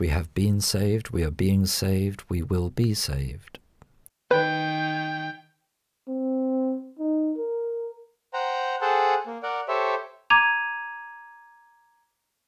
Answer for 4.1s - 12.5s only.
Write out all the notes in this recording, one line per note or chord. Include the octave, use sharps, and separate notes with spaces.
D#3 B4 G5
C4
D#4
A#4
C5 F#5 G5 A#5
G#4 A4 C5 F#5 G5 A5
A#3
A#4 D5 F#5
G4 A4 C5 C#5 E5
A#5 D6 G#6 D#7 F7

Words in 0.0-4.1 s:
We have been saved, we are being saved, we will be saved.